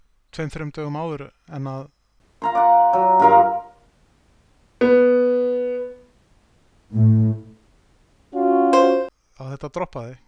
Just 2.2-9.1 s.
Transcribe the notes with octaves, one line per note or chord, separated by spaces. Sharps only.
F5 A#5 C6
D5 F#5
F#3
G2 F4 A#4 F5
B3
A2
C#4 F4 F#4
C5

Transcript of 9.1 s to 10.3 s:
að þetta droppaði.